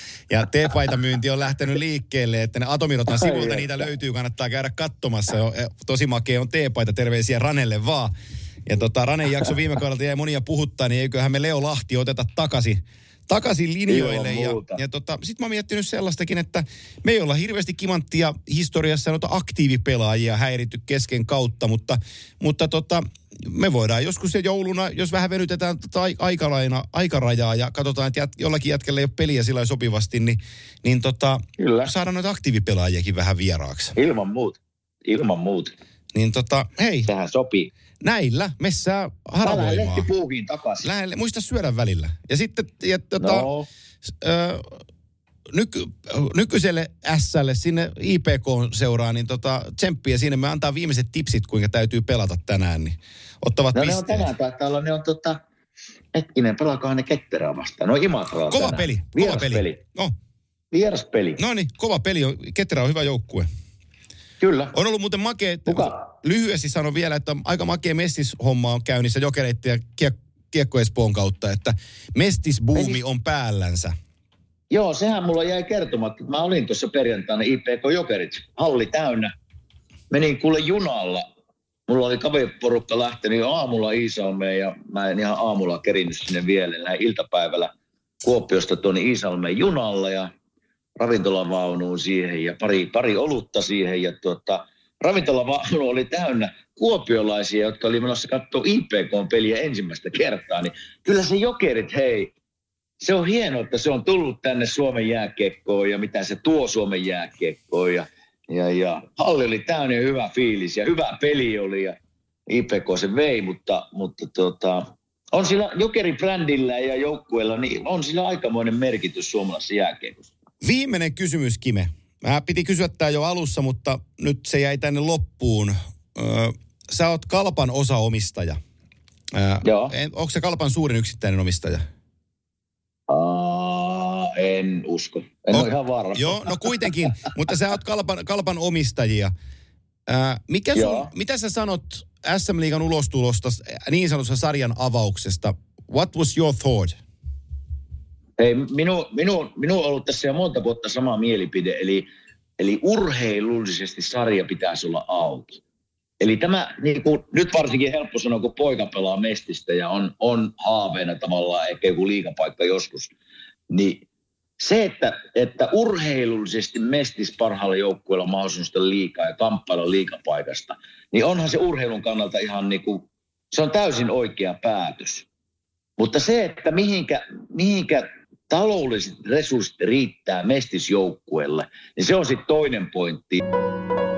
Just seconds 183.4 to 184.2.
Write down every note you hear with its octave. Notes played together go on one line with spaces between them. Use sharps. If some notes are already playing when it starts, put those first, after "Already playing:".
Already playing: G#2 F#3 C#5
B4
B4
C#5